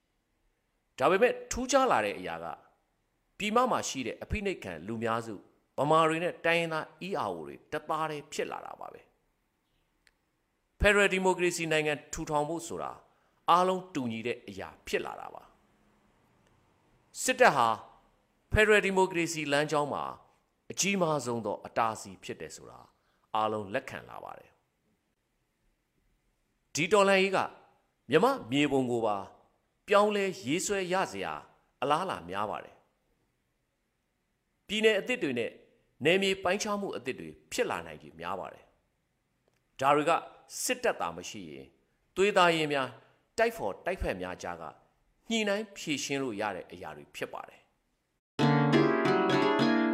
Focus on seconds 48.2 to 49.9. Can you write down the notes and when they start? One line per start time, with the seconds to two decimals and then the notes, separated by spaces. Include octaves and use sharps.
48.39 D3 A#3 C#4
48.72 E4 F4 G4 G#4
49.05 F#3 G3
49.29 G3 D4 E4 C#5
49.42 G#4
49.59 A#3 D4 G#5